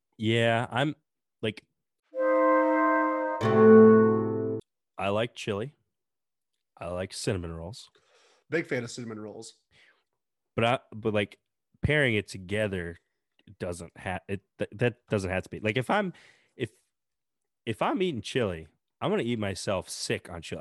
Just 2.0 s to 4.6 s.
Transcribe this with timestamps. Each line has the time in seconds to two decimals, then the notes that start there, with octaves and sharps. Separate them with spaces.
2.15 D#4 C5 E5
3.41 A2 C3 A3 F#4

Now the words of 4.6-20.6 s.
i like chili i like cinnamon rolls Big fan of cinnamon rolls. but I but like pairing it together doesn't have it th- that doesn't have to be like if I'm if if I'm eating chili I'm gonna eat myself sick on chili.